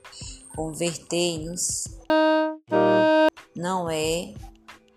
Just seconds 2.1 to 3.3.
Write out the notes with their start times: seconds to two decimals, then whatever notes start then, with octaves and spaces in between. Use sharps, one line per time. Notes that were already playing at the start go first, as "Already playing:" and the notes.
Already playing: D#4
2.70 A#2 G3 A#3 D#4